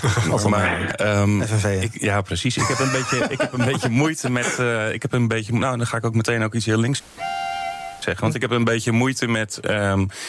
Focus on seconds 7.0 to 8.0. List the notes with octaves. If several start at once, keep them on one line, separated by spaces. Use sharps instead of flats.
F5 G5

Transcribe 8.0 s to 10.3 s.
zeggen. Want ik heb een beetje moeite met um,